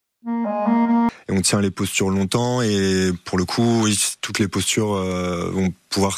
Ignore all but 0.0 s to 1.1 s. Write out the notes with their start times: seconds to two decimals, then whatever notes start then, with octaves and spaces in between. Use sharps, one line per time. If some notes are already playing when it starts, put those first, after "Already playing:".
0.25 A#3
0.45 G#3
0.66 A#3
0.87 A#3